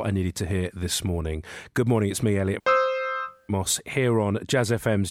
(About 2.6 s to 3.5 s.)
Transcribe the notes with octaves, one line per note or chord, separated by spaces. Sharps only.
C5 D#6 E6